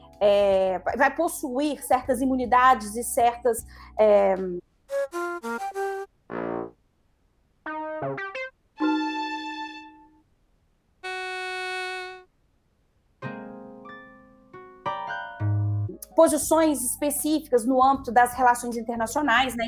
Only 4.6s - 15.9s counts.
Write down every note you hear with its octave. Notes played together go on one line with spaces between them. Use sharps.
C#5
F4
A#3
G5
G4
A#1
D#4
C#3
G4
C5
D#4 F#4 B4 A5
F#4
G#3 A#3 C4 G#4 C5
D6 A6
F#4
D5 G5 A#5 B5 D6
F5 F#6 G6
G#2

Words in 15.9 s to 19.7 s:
posições específicas no âmbito das relações internacionais, né?